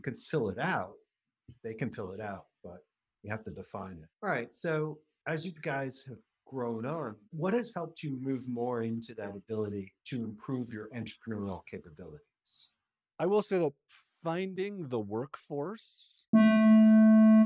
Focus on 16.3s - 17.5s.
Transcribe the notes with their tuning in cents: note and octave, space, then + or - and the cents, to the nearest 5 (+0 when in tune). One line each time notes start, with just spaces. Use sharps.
A3 -10